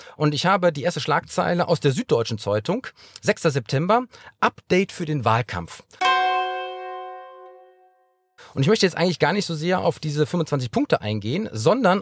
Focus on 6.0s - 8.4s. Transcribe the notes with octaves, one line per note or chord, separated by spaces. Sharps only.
F#4 C5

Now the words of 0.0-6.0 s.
Und ich habe die erste Schlagzeile aus der Süddeutschen Zeitung, 6. September, Update für den Wahlkampf.